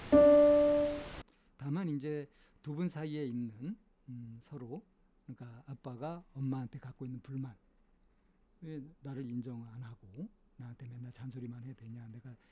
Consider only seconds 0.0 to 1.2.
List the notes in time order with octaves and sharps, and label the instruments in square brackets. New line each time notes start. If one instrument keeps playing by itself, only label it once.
[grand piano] D4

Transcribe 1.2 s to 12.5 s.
다만 이제 두 분 사이에 있는 음, 서로 그러니까 아빠가 엄마한테 갖고 있는 불만 왜 나를 인정 안 하고 나한테 맨날 잔소리만 해야 되냐 내가